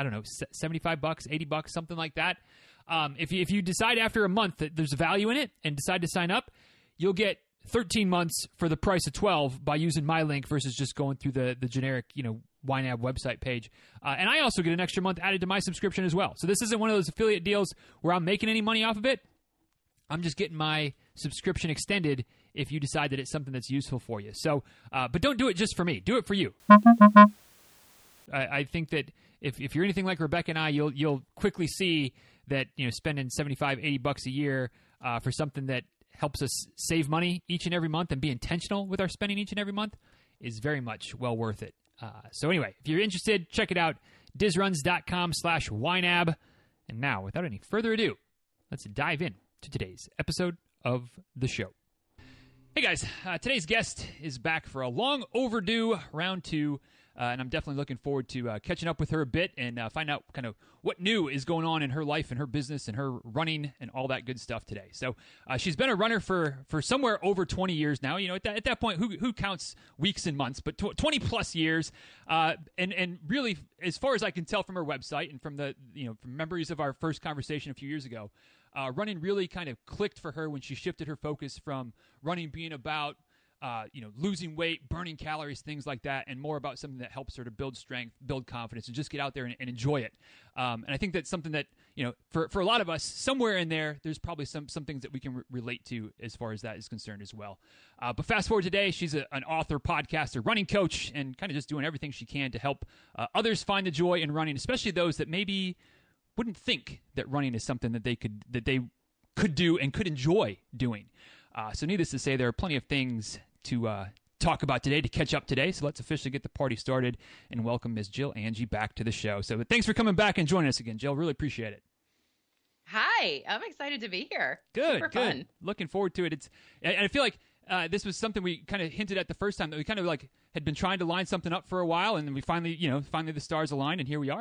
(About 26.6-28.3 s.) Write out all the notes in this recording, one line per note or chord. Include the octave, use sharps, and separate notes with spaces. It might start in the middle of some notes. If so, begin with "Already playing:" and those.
G#3
A#3
G#3
G#3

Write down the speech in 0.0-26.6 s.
don't know, seventy five bucks, eighty bucks, something like that. Um, if you, if you decide after a month that there's value in it and decide to sign up, you'll get 13 months for the price of 12 by using my link versus just going through the the generic you know YNAB website page. Uh, and I also get an extra month added to my subscription as well. So this isn't one of those affiliate deals where I'm making any money off of it. I'm just getting my subscription extended if you decide that it's something that's useful for you. So, uh, but don't do it just for me. Do it for you.